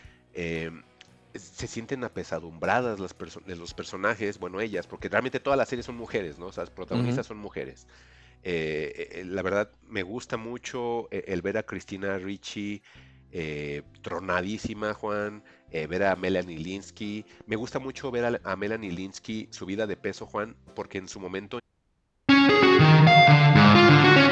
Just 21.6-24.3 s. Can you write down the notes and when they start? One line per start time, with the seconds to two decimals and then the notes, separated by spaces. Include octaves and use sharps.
22.29 C#4
22.49 G#4
22.63 F#4
22.80 D#3
23.07 F5
23.28 D3
23.55 G#2
23.75 F4
23.89 D3
24.04 F#4
24.16 C#4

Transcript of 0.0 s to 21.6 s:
Em, se sienten apesadumbradas las los personajes, bueno, ellas, porque realmente todas las series son mujeres, ¿no? O sea, las protagonistas son mujeres. Eh, eh, la verdad, me gusta mucho eh, el ver a Cristina Ricci tronadísima, Juan, ver a Melanie Linsky. Me gusta mucho ver a, Melanie Linsky subida de peso, Juan, porque en su momento